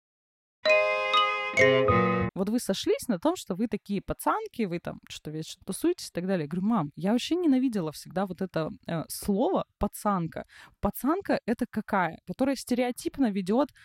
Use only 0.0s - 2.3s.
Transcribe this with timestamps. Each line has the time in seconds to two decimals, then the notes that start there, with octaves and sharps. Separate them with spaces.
0.66 G#4 C5 D#5 D#7
1.14 D#6 F#7
1.57 C3 G#4 C5 E5 A#6 C7 C#7
1.88 A#2 F#3 B4 D#6